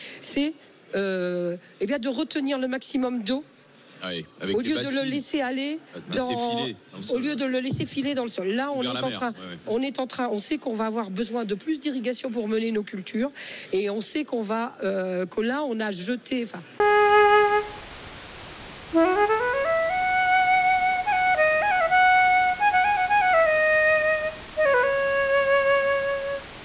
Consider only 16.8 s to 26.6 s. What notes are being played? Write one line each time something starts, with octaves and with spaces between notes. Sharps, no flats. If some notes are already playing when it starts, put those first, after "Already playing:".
Already playing: G#4
E4
F#4
G#4
A4
B4
C#5
E5
F#5
G#5
F#5
D#5
G#5
F#5
E5
F#5
G#5
F#5
G#5
F#5
G#5
F#5
E5
D#5
D#5
C#5
B4
C#5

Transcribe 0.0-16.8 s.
c'est euh, eh bien de retenir le maximum d'eau Ah avec au lieu de le laisser aller Laisser dans, filer dans le sol. au lieu de le laisser filer dans le sol. Là, on Vers est en mer, train, ouais. on est en train, on sait qu'on va avoir besoin de plus d'irrigation pour mener nos cultures, et on sait qu'on va, euh, que là, on a jeté, enfin.